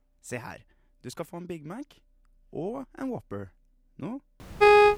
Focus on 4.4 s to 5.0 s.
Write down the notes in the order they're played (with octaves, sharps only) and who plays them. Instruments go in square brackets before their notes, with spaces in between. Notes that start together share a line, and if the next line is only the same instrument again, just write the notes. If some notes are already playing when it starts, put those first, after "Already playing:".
[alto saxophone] G#4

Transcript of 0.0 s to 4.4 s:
Se her. Du skal få en Big Mac og en Whopper. Nå,